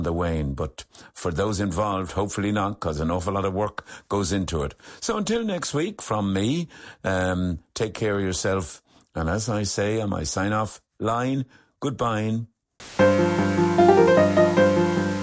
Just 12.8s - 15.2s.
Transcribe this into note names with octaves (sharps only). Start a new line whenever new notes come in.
G2 C5
F3
G2
F3
G2 F4
G4
F3 A#4
C5
G2 D#5
F3 D#5
G2 C5
F3
G2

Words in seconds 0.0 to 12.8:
the wane. But for those involved, hopefully not, because an awful lot of work goes into it. So until next week, from me, um, take care of yourself. And as I say on my sign off line, good buying,